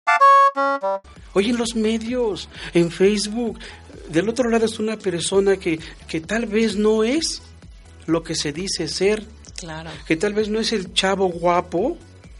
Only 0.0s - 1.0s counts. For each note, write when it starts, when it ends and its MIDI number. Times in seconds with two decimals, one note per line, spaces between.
0.08 0.16 77
0.08 0.16 78
0.08 0.16 81
0.08 0.16 86
0.21 0.47 73
0.21 0.47 85
0.56 0.76 61
0.83 0.95 55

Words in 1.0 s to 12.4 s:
Oye, en los medios, en Facebook. Del otro lado es una persona que, que tal vez no es lo que se dice ser, Claro. que tal vez no es el chavo guapo,